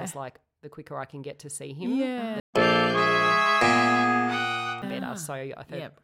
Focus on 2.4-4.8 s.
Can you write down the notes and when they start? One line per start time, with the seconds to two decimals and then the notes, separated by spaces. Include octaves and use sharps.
2.56 A#1 A#3 A4 D5 F5 G6
2.94 G#3 G#4 E5 C#6
3.62 A#2 B3
4.28 F#5 G5 D#6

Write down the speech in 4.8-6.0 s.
the better. So I thought Yep.